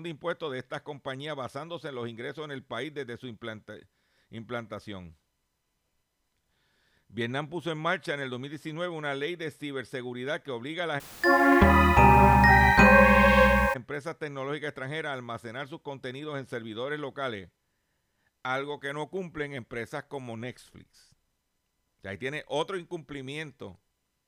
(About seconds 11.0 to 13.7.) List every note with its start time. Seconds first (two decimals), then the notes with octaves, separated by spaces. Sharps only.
11.24 C#4 F4 A6
11.61 D#2 G3 B5 D#6
11.97 C#2 B2 G3 G#5 A#5 D#7
12.44 G5 A#6 B6
12.78 B1 G3 G#3 C5 C#5 G6 D#7